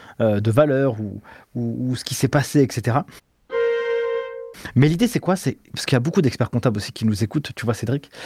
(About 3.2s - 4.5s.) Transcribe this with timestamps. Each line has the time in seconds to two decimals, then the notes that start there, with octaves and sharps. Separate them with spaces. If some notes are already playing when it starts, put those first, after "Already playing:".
3.52 A#4 C5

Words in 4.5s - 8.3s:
Mais l'idée c'est quoi? C'est parce qu'il y a beaucoup d'experts comptables aussi qui nous écoutent. Tu vois, Cédric,